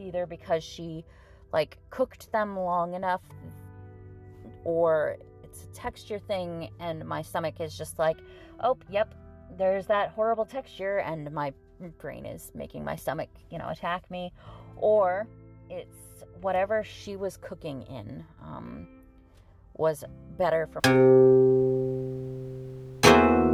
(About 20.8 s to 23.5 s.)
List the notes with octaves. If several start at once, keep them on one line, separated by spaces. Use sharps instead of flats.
C3
E2 E3 A#3 F#4 C5 E5